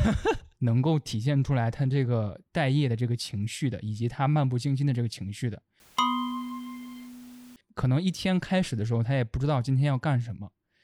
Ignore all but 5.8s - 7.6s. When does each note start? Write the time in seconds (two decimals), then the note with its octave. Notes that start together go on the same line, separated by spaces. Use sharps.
5.98 B3 B5 C6 D#6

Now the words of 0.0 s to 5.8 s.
能够体现出来他这个待业的这个情绪的，以及他漫不经心的这个情绪的，